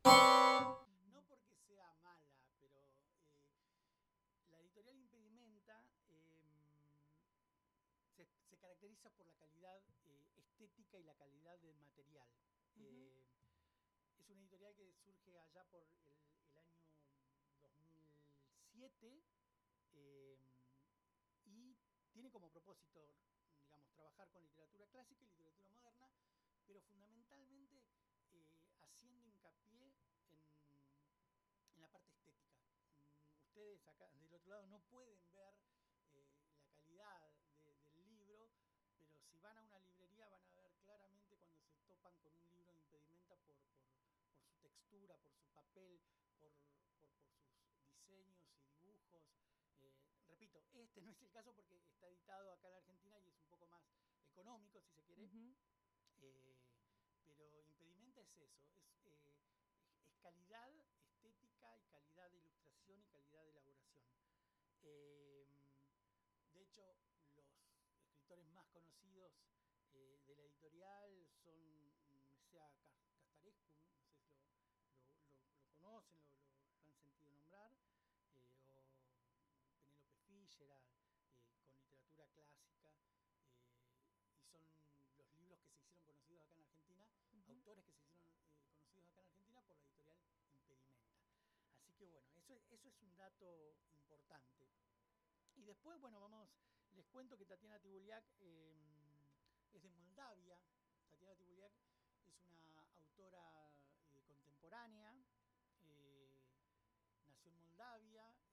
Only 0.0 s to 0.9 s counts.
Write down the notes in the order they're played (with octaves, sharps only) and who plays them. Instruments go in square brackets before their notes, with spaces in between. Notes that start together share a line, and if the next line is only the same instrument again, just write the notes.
[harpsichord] C4 C6 C#6 [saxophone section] B4 C#5 D5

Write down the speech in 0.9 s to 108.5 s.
no porque sea mala, pero eh, la editorial Impedimenta em, se, caracteriza por la calidad eh, estética y la calidad del material. Eh, es una editorial que surge allá por el, año 2007 em, y tiene como propósito, digamos, trabajar con literatura clásica y literatura moderna, pero fundamentalmente eh, haciendo hincapié en, la parte estética. Mm, ustedes acá del otro lado no pueden ver eh, la calidad del libro, pero si van a una librería van a ver claramente cuando se topan con un libro de impedimenta por, por, su textura, por su papel, por, sus diseños y dibujos. Eh, repito, este no es el caso porque está editado acá en la Argentina y es un poco más económico, si se quiere. Eh, pero impedimenta es eso, eh, es, calidad estética y calidad de ilustración y calidad de elaboración. Eh, de hecho, los escritores más conocidos de la editorial son, mm, sea Castarescu, no sé si lo, conocen, lo, han sentido nombrar, o Penélope Fischer, con literatura clásica y son los libros que se hicieron conocidos acá en Argentina, autores que se hicieron eh, conocidos acá en Argentina por la editorial Impedimenta. Así que bueno, eso, eso es un dato importante. Y después, bueno, vamos, les cuento que Tatiana Tibuliak em, es de Moldavia. Tatiana Tibuliak es una autora eh, contemporánea, eh, nació en Moldavia,